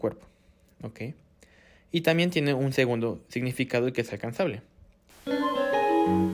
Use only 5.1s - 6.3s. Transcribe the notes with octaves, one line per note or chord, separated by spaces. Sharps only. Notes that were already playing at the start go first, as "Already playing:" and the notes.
C#4 D4 B4
C6
C4 C#5
G#4 A#4 G#5
E4
F#2